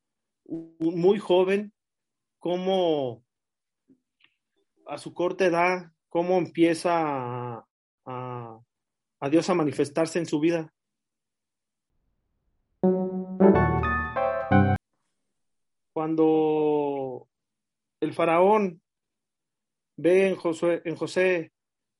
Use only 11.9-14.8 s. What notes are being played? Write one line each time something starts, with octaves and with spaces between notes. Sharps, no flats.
F#3
F#3 G3 E4 A4
D#2 A#2 F#5 A5 C#6
D#6 A6
C5 C#5 E5 G5
G2 C3 C4 F#5 G5